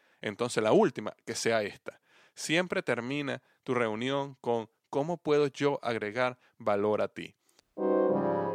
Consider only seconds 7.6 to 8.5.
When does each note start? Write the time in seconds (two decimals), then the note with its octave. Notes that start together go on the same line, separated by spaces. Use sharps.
7.78 G3 C#4 D#4 F#4 B4 C5
8.08 G#2 C#3 F3 G3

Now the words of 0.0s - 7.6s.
entonces la última, que sea esta. Siempre termina tu reunión con ¿cómo puedo yo agregar valor a ti?